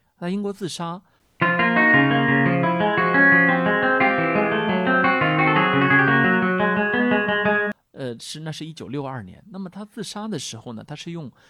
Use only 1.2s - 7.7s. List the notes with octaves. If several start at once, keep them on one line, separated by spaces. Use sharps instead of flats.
F3 F4
A#3 F4
D#4 F#4
C#3 F4
A#3
C#3
F3
E4
G#3
F3 F#4
C#4
F3
C4
G#3
C4
C4 F4 G4
E3
G#3
A3
F#3
C4
C4 F#4
D#3 F4
C4 F#4
A4
F#3 F#4 G#4
C#3
F#4
C#3 G#4
G4
A#3 F#4
F#3
F#3
G#3
G#3
B3
G#3
G#3
G#3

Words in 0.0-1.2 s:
在英国自杀。